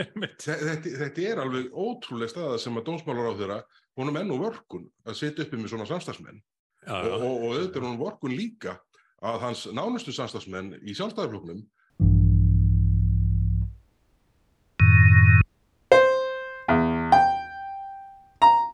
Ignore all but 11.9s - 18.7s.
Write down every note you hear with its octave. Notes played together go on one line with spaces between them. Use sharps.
A#1 G2 E3
F#2 A2 D#3
C5
E2
G5
A#5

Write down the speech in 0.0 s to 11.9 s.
þetta, þetta er alveg ótrúlega staða sem að dómsmálar á þeirra honum enn og vörkun að setja uppi með svona samstagsmenn já, já. og, auðvitað er hún vorkun líka að hans nánustu samstagsmenn í sjálfstæðarfloknum